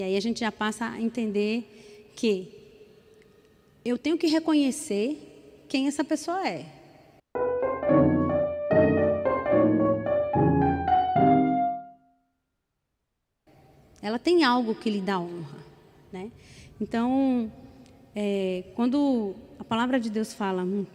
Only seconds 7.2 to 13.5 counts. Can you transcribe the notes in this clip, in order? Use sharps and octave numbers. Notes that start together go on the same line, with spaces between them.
B4
C5
D5
F2 D3 F#3 B3 D#4 C#5
D5
F#2 D#3 F#3 A3 D4 D#5
D5
C5
D5
A2 F3 A#3 D#4 C#5
C#5
D5
E2 C#3 F3 G#3 C#4 G#5
G5
F#5
D#3 G3 C4 F5